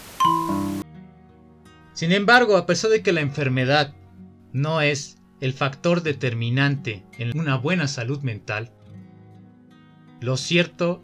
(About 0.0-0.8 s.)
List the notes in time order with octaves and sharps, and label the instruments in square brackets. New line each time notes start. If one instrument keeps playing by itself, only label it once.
[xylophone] C6
[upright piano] E3 [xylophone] B5
[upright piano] G2